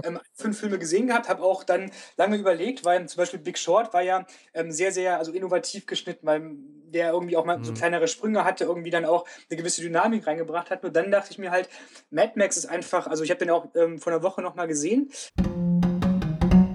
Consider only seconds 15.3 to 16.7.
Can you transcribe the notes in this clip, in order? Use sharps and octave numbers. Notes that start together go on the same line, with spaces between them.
F#3
F3
F3
F#3
D#3
F3
F#3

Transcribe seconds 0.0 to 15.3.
Ähm, fünf Filme gesehen gehabt, habe auch dann lange überlegt, weil zum Beispiel Big Short war ja ähm, sehr, sehr also innovativ geschnitten, weil der irgendwie auch mal so Mhm. kleinere Sprünge hatte, irgendwie dann auch eine gewisse Dynamik reingebracht hat. Nur dann dachte ich mir halt, Mad Max ist einfach, also ich habe den auch ähm, vor einer Woche nochmal gesehen,